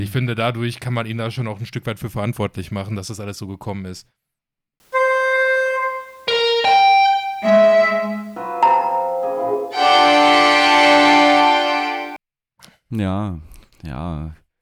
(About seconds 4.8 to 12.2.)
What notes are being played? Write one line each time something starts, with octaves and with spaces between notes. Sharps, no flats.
C5
A#4
G5
G#3 E5
F#3 F4 B4
F3 C4 A#5
C#3 A#3 G#4
A#2 E3
D4 F4 G4 A4 F#5 G5